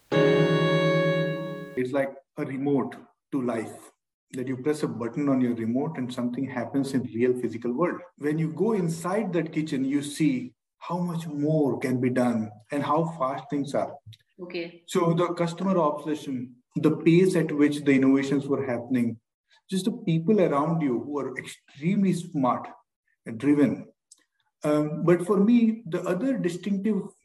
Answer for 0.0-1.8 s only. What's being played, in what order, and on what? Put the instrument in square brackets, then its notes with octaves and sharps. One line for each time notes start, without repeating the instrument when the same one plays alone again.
[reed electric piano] D#3 D4 G#4 [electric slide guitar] E3 F#3 D#4 [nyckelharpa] C#5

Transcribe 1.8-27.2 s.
It's like a remote to life that you press a button on your remote and something happens in real physical world. When you go inside that kitchen, you see how much more can be done and how fast things are. Okay. So the customer obsession, the pace at which the innovations were happening, just the people around you who are extremely smart and driven. Um, but for me, the other distinctive